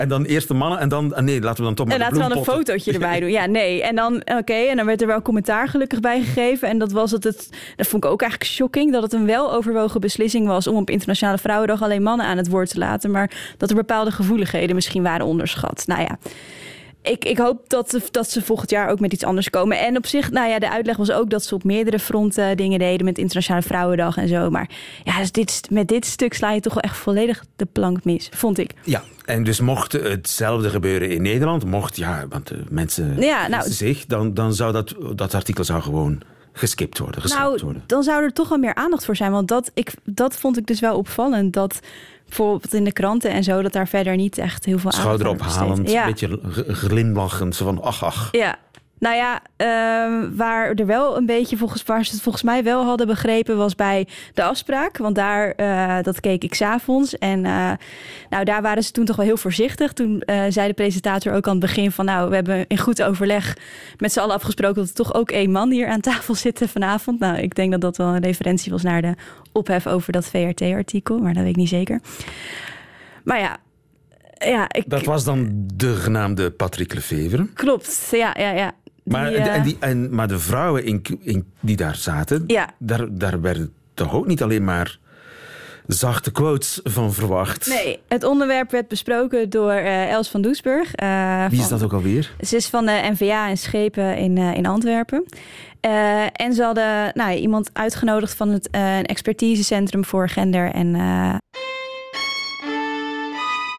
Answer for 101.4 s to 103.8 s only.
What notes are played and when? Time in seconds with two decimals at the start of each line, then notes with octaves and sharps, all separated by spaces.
101.54 C5
102.14 C#6
102.62 D4 A4
103.34 B5 D#6